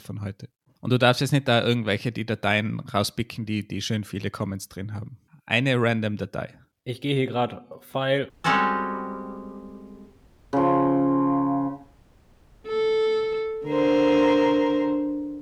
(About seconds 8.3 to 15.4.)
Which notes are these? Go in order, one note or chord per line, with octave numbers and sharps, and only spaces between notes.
G3 G#3 C4 C#4 F#4 A4
C#3 F3
A4
D3 A#4 C5